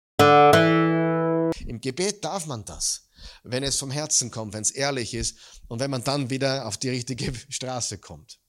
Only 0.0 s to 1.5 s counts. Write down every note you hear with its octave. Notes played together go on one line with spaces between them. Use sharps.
D3
E3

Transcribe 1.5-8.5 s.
Im Gebet darf man das. Wenn es vom Herzen kommt, wenn es ehrlich ist und wenn man dann wieder auf die richtige Straße kommt.